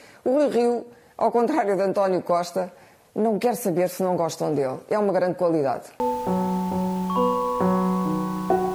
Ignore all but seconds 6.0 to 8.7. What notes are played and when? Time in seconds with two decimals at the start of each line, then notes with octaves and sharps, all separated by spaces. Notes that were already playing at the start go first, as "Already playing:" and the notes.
Already playing: B3 A5
6.27 F#3
6.71 F#3
7.10 C#6
7.16 B3 B5
7.60 F#3
8.05 D#3
8.50 F#4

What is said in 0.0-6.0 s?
O Rui Rio, ao contrário de António Costa, não quer saber se não gostam dele. É uma grande qualidade.